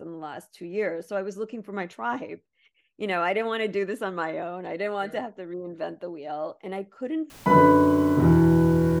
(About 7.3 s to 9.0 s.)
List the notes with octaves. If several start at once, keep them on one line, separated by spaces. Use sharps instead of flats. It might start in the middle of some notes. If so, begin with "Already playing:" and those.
F#2 D3 B4 B5
E2 B2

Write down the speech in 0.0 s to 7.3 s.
in the last two years. So I was looking for my tribe. You know, I didn't want to do this on my own. I didn't want to have to reinvent the wheel, and I couldn't